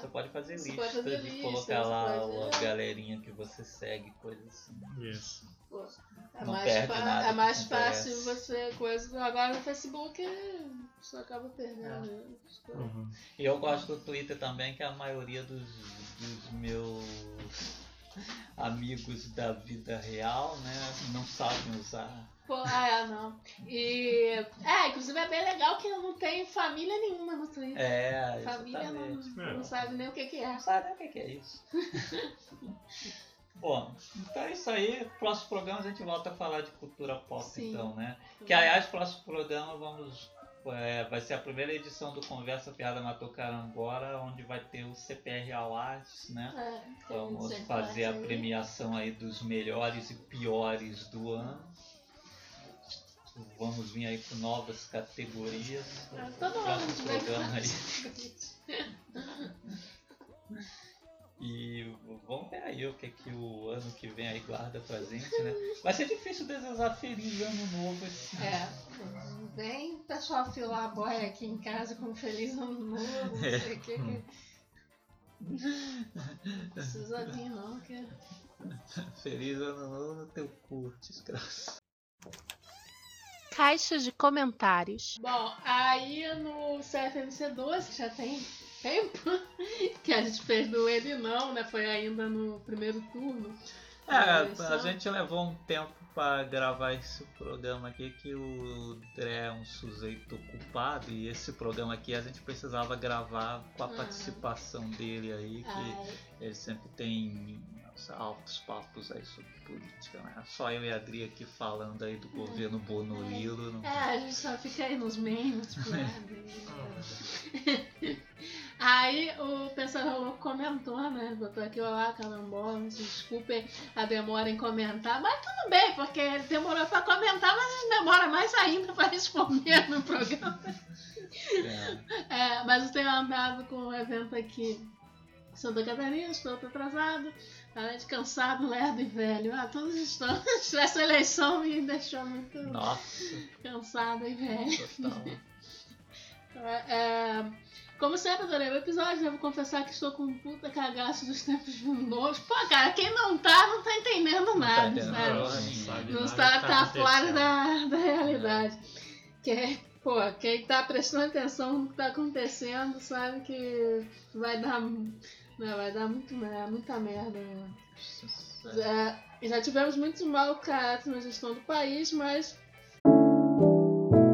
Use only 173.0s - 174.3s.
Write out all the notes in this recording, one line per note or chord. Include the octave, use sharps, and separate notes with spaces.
D3 A3 C#4 E4
E3 G3 D4
B2 A3 E4